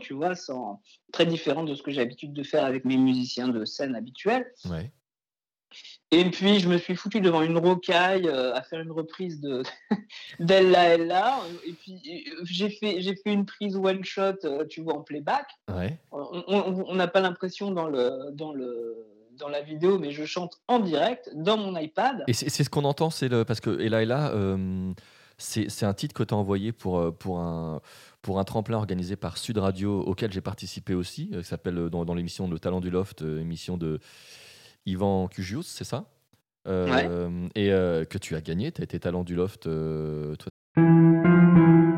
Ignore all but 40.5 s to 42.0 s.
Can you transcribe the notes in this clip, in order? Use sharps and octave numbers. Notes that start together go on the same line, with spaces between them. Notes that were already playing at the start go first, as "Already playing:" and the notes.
E3 E4
F3 F4
E3 E4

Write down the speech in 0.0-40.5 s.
tu vois, sans, très différente de ce que j'ai l'habitude de faire avec mes musiciens de scène habituels. Ouais. Et puis, je me suis foutu devant une rocaille euh, à faire une reprise de d'Ella Ella. Et puis, euh, j'ai fait, j'ai fait une prise one shot, euh, tu vois, en playback. Ouais. On n'a pas l'impression dans le, dans le, dans la vidéo, mais je chante en direct dans mon iPad. Et c'est ce qu'on entend, c'est le parce que Ella Ella, c'est un titre que tu as envoyé pour pour un pour un tremplin organisé par Sud Radio auquel j'ai participé aussi, qui s'appelle dans, dans l'émission Le Talent du Loft, émission de Yvan Cugius, c'est ça? Euh, Et euh, que tu as gagné, tu as été talent du loft, euh, toi